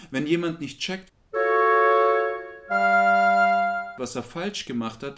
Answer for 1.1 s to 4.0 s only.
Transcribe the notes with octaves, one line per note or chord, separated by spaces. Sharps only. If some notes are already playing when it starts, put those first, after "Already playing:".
F4 F#4 A4 C#5
G3 F5 F6